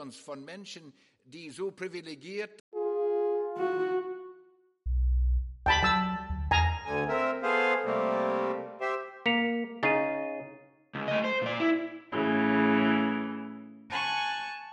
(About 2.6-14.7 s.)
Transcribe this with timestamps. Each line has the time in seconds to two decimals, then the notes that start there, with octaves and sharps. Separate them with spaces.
2.75 F4 G#4
3.57 F#4
4.86 B1
5.66 D2 G5 A5 B5
5.83 F#3 A5 E6
6.30 D2
6.51 E2 G#5 A#5
6.86 D2 D3 G#5
7.08 C4 A#4 E5
7.43 A3 B3 G#4 C5 F5
7.85 C3 G3 A3 A#3 C4
8.81 G4 C5 E5
9.26 A#3 B6 C#7 F7
9.83 C#3 C#4 D#4 A6 C7 D#7
10.95 C#2
11.08 A3 D#5
11.24 C5
11.42 A#2 D5
11.60 E4
12.12 A2 C#3 E3
13.90 G#5 A5 C#6 F#6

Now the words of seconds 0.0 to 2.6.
uns von Menschen, die so privilegiert